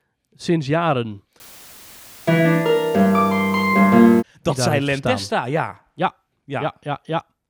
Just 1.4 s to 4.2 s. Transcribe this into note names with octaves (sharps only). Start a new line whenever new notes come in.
E3
D4
A#4
G2
D6
C6
C6
G2
A#2